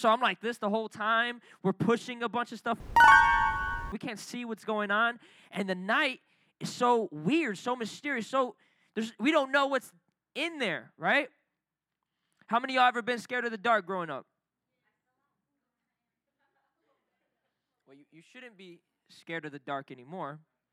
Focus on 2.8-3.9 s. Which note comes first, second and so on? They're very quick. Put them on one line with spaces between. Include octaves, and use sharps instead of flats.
A#5 F#6 A5 C#6 G6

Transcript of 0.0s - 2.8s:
So I'm like this the whole time. We're pushing a bunch of stuff.